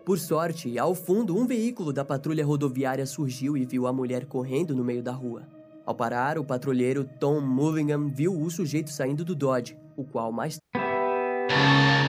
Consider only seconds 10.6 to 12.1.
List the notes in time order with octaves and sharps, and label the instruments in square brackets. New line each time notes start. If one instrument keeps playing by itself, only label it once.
[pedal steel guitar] B3 G4 E5
[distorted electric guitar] C#2 [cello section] C#3 C#5 [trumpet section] A#3 D#4 A5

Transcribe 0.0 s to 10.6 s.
Por sorte, ao fundo, um veículo da patrulha rodoviária surgiu e viu a mulher correndo no meio da rua. Ao parar, o patrulheiro Tom Mullingham viu o sujeito saindo do Dodge, o qual mais